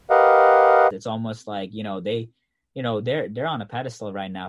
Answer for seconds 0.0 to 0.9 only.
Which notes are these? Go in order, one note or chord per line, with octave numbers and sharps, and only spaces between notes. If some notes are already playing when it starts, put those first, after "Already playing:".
G4 A#4 B4 D#5 F5 F#5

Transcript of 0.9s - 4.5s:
It's almost like, you know, they, you know, they're, they're on a pedestal right now.